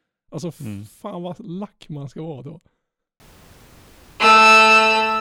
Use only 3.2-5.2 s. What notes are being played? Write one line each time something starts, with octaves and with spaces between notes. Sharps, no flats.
A3 E6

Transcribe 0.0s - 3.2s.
Alltså Mm. fan vad lack man ska vara då.